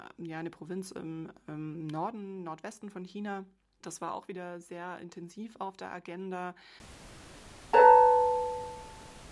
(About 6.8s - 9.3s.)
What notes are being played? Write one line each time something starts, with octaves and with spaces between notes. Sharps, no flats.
B4 C#5 A5 A#5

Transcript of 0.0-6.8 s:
ja, eine Provinz im, im Norden, Nordwesten von China das war auch wieder sehr intensiv auf der Agenda,